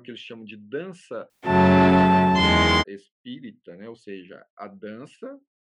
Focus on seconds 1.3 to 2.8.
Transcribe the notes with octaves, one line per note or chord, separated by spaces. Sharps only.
F#2 C#3 F#3 A3 A5
E2 D#3 G#3 C6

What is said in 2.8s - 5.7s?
espírita, né? ou seja, a dança